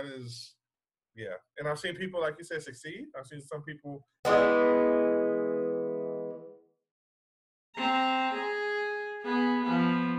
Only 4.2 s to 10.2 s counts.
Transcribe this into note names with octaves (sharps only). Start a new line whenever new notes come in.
E3 G#3 B3
C4 A#5
G#4
B3 G#4
F3 B3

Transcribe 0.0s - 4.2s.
is, Yeah, and I've seen people like you said succeed. I've seen some people